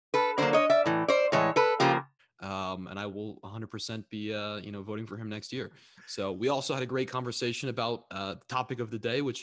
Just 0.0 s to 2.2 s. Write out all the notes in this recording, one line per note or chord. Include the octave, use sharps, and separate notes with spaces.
A4 B4
D3 F#3 A#3 C5 D5
C#5 D#5
D5 E5
A2 E3
C5 D5
A2 E3 G#3 C#5
A4 B4
C#3 F3 A#3 F4 G4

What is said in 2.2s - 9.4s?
um, and I will 100% be, uh, you know, voting for him next year. So, we also had a great conversation about uh, the topic of the day, which